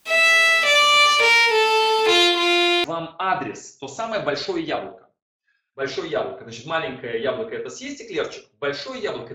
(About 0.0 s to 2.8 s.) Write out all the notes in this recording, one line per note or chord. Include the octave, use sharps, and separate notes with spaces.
E5
D5
A#4
A4
F4
F4